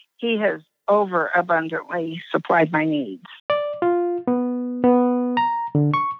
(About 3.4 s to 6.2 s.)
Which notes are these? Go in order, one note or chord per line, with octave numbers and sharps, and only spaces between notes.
D5
F4
B3
B3
A#5
D3
C#6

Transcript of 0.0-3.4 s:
He has over abundantly supplied my needs.